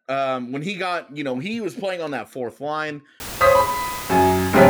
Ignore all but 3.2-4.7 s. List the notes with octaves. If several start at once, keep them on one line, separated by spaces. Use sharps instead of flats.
C5 C#5 D#6 B6
B5
F#2 G#5
F1 A#1 G2 C3 C#4 B6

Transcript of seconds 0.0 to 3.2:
Um, when he got, you know, he was playing on that fourth line